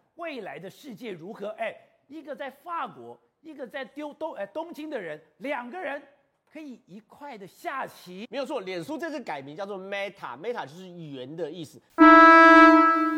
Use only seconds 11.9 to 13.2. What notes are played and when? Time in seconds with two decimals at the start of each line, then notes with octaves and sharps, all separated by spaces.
12.00 D#4 E4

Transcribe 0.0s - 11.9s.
未来的世界如何？哎，一个在法国，一个在丢东哎东京的人，两个人可以一块的下棋。没有错，脸书这次改名叫做 Meta，Meta 就是元的意思。